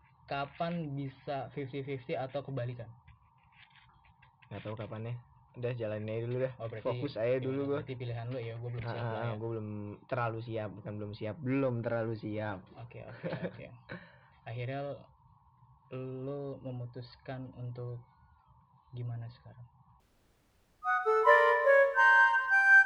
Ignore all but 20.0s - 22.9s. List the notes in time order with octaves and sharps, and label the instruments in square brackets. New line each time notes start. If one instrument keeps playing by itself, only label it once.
[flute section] F#5 D#6
A4 E6
A#4 D5 B5 C6
C#5
A#5 C6 G6
G5 G6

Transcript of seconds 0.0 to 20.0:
kapan bisa 50-50 atau kebalikan? nggak tahu kapan ya udah jalanin aja dulu dah Oh, berarti fokus aja dulu gua Berarti pilihan lu ya, gue belum siap ah, ya. gue belum terlalu siap bukan belum siap belum terlalu siap Oke oke oke. Akhirnya lu memutuskan untuk gimana sekarang?